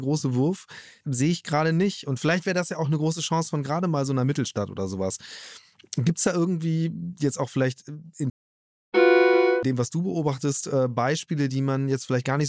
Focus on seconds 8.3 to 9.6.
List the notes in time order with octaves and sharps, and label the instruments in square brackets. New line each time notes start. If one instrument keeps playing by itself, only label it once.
[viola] F4 [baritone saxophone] F#4 [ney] B4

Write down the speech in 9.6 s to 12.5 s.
dem, was du beobachtest, äh, Beispiele, die man jetzt vielleicht gar nicht